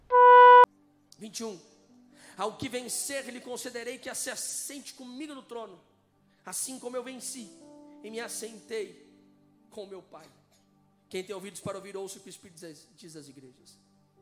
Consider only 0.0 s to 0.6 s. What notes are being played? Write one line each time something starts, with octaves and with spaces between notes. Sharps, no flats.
B4